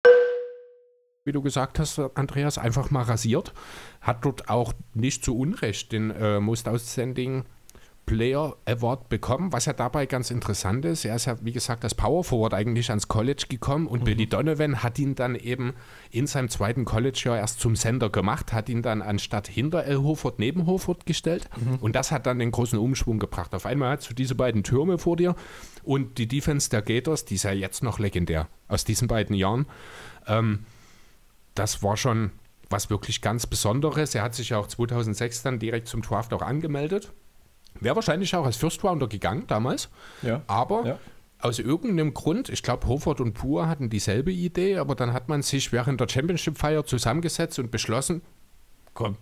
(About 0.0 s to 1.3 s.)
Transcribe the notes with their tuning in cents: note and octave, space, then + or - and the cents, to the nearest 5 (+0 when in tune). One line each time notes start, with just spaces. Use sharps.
B4 -20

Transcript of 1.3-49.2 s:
wie du gesagt hast, Andreas, einfach mal rasiert. Hat dort auch nicht zu Unrecht den äh, Most Outstanding Player Award bekommen, was ja dabei ganz interessant ist. Er ist ja, wie gesagt, als Power Forward eigentlich ans College gekommen und Billy Donovan hat ihn dann eben in seinem zweiten College-Jahr erst zum Sender gemacht, hat ihn dann anstatt hinter El Hofert neben Hofert gestellt und das hat dann den großen Umschwung gebracht. Auf einmal hast du diese beiden Türme vor dir und die Defense der Gators, die ist ja jetzt noch legendär aus diesen beiden Jahren. Ähm, das war schon was wirklich ganz Besonderes. Er hat sich ja auch 2006 dann direkt zum Draft auch angemeldet. Wäre wahrscheinlich auch als First Rounder gegangen damals. Ja. Aber Ja. aus irgendeinem Grund, ich glaube, Hofert und Pur hatten dieselbe Idee, aber dann hat man sich während der Championship-Feier zusammengesetzt und beschlossen, komm,